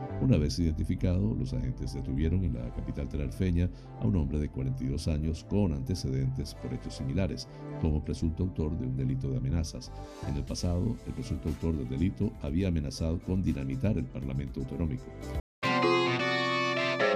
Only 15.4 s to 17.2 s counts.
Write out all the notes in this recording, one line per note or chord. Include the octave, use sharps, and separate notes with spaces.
C3 F3 G3 B3 C5
F4 G#4 D#6
B2
F#4 D5
C5 E5
G2 G#4 C5 C#5